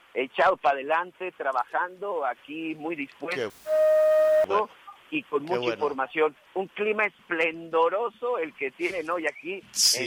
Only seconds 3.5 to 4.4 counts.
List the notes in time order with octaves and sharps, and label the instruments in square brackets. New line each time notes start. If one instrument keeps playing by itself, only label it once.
[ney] D#5